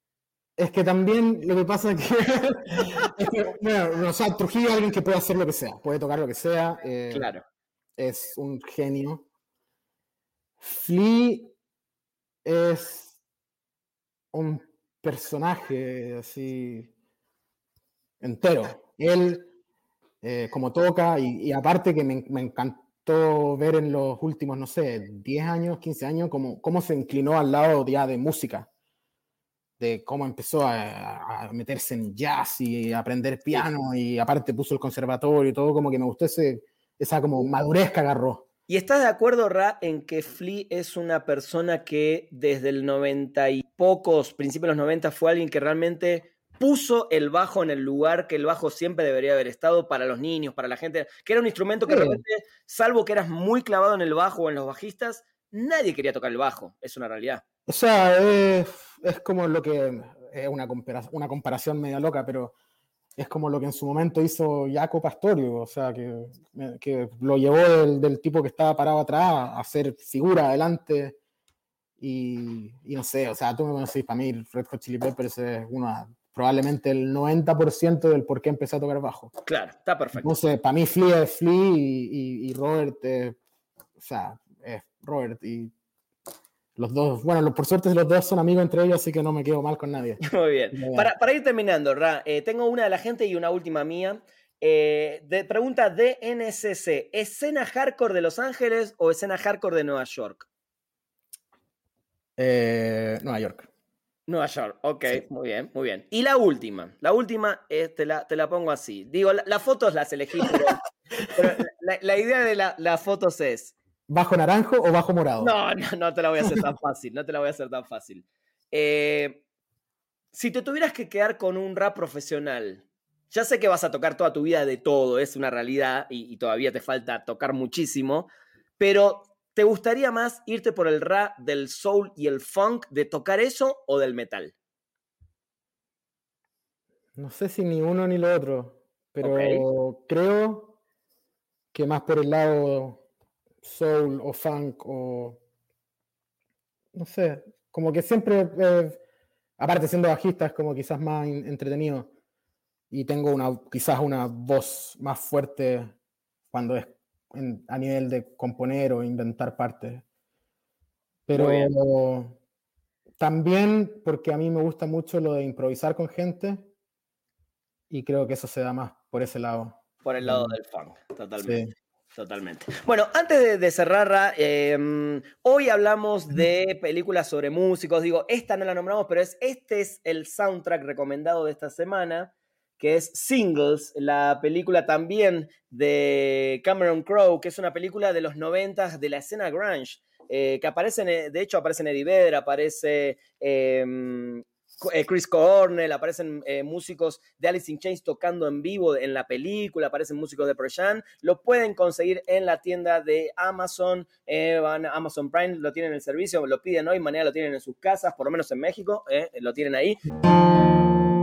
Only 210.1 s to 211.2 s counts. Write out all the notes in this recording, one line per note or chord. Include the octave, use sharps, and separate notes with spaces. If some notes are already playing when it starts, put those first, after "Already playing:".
Already playing: D#2
D#3 F3
D#2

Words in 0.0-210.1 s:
Es que también lo que pasa es que, es que, bueno, o sea, Trujillo es alguien que puede hacer lo que sea, puede tocar lo que sea. eh, Claro. es un genio. Flea es un personaje así entero. Él, eh, como toca, y, y aparte que me, me encantó ver en los últimos, no sé, 10 años, 15 años, cómo, cómo se inclinó al lado ya de música. De cómo empezó a, a meterse en jazz y aprender piano, y aparte puso el conservatorio y todo, como que me gustó ese, esa como madurez que agarró. ¿Y estás de acuerdo, Ra, en que Flea es una persona que desde el 90 y pocos, principios de los 90, fue alguien que realmente puso el bajo en el lugar que el bajo siempre debería haber estado para los niños, para la gente, que era un instrumento que Sí. realmente, salvo que eras muy clavado en el bajo o en los bajistas, nadie quería tocar el bajo, es una realidad. O sea, es, es como lo que es una, compara- una comparación media loca, pero es como lo que en su momento hizo Jaco Pastorio, o sea, que, que lo llevó del, del tipo que estaba parado atrás a hacer figura adelante. Y, y no sé, o sea, tú me conoces, para mí Red Hot Chili Peppers es una, probablemente el 90% del por qué empecé a tocar bajo. Claro, está perfecto. Entonces, para mí Flea es Flea y, y- y Robert, es- o sea, es Robert. Y los dos, bueno, por suerte los dos son amigos entre ellos, así que no me quedo mal con nadie. Muy bien. Muy bien. Para, para ir terminando, Ra, eh, tengo una de la gente y una última mía. Eh, de, pregunta de NSC: ¿escena hardcore de Los Ángeles o escena hardcore de Nueva York? Eh, Nueva York. Nueva York, ok, muy bien, muy bien. Y la última, la última eh, te, la, te la pongo así. Digo, la- las fotos las elegí, pero, pero la, la idea de la- las fotos es. ¿Bajo naranjo o bajo morado? No, no, no te la voy a hacer tan fácil, no te la voy a hacer tan fácil. Eh, si te tuvieras que quedar con un rap profesional, ya sé que vas a tocar toda tu vida de todo, es una realidad y, y todavía te falta tocar muchísimo, pero ¿te gustaría más irte por el rap del soul y el funk, de tocar eso o del metal? No sé si ni uno ni lo otro, pero creo que más por el lado soul o funk o no sé, como que siempre, eh, aparte siendo bajista, es como quizás más entretenido y tengo una, quizás una voz más fuerte cuando es a nivel de componer o inventar partes. Pero también porque a mí me gusta mucho lo de improvisar con gente y creo que eso se da más por ese lado. Por el lado del funk, totalmente. Totalmente. Bueno, antes de, cerrar, em, hoy hablamos de películas sobre músicos. Digo, esta no la nombramos, pero es, este es el soundtrack recomendado de esta semana, que es Singles, la película también de Cameron Crowe, que es una película de los noventas de la escena grunge. Eh, que aparecen, de hecho aparece Eddie Vedder, aparece em, Chris Cornell, aparecen eh, músicos de Alice in Chains tocando en vivo en la película, aparecen músicos de Persian, lo pueden conseguir en la tienda de Amazon, eh, van a Amazon Prime, lo tienen en el servicio, lo piden hoy, mañana lo tienen en sus casas, por lo menos en México, lo tienen ahí.